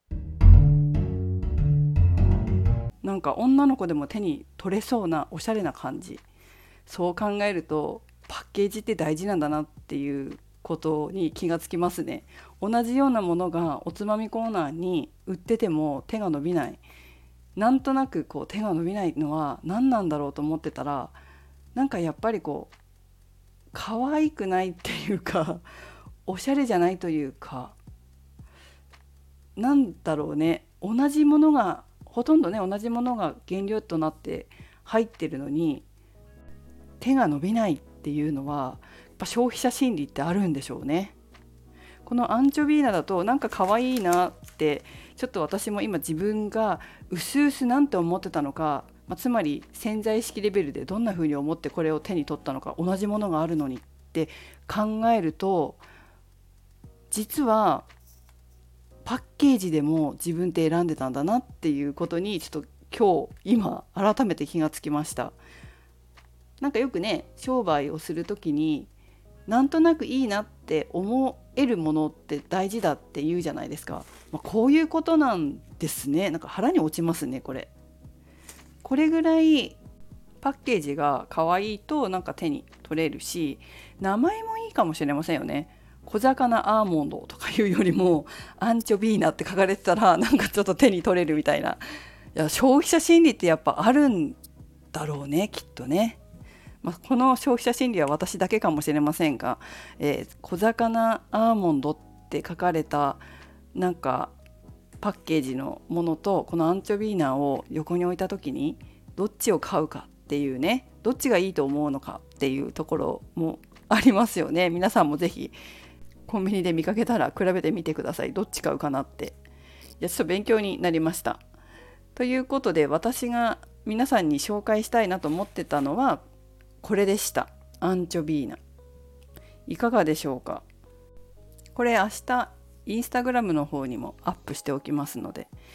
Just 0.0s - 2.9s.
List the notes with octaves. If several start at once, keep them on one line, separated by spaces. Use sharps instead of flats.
D#2
F1
D3
F#2
D2
D3
F2
F#1
A2
F#2
A#2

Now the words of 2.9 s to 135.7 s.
なんか女の子でも手に取れそうなおしゃれな感じ。そう考えるとパッケージって大事なんだなっていうことに気がつきますね。同じようなものがおつまみコーナーに売ってても手が伸びない。なんとなくこう手が伸びないのは何なんだろうと思ってたらなんかやっぱりこう可愛くないっていうかおしゃれじゃないというかなんだろうね同じものがほとんどね同じものが原料となって入ってるのに手が伸びないっていうのはやっぱ消費者心理ってあるんでしょうね。このアンチョビーナだとなんか可愛いなってちょっと私も今自分がうすうすなんて思ってたのか、まあ、つまり潜在意識レベルでどんな風に思ってこれを手に取ったのか同じものがあるのにって考えると実はパッケージでも自分って選んでたんだなっていうことにちょっと今日今改めて気がつきました。なんかよくね商売をする時になんとなくいいなって思えるものって大事だって言うじゃないですか、まあ、こういうことなんですね。なんか腹に落ちますねこれ。これぐらいパッケージが可愛いとなんか手に取れるし名前もいいかもしれませんよね。小魚アーモンドとかいうよりもアンチョビーナって書かれてたらなんかちょっと手に取れるみたいな。いや消費者心理ってやっぱあるんだろうねきっとね。まあ、この消費者心理は私だけかもしれませんが、えー、小魚アーモンドって書かれたなんかパッケージのものとこのアンチョビーナを横に置いた時にどっちを買うかっていうねどっちがいいと思うのかっていうところもありますよね。皆さんも是非コンビニで見かけたら比べてみてください。どっち買うかなって。いやちょっと勉強になりました。ということで私が皆さんに紹介したいなと思ってたのはこれでした。アンチョビーナ。いかがでしょうか？これ明日インスタグラムの方にもアップしておきますので